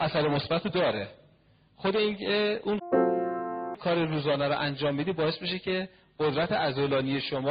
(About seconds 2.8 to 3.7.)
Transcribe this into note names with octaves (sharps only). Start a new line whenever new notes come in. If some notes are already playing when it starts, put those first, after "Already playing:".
Already playing: F4
F#3 C4 F4 A4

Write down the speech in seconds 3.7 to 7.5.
کار روزانه رو انجام میدی باعث میشه که قدرت عضلانی شما